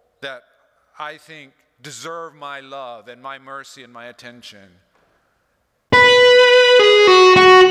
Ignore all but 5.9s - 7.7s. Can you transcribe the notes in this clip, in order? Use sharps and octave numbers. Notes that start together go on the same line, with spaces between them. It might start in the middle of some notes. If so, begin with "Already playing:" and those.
B4
G#4
F#4
F#4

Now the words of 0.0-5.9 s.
that I think deserve my love and my mercy and my attention.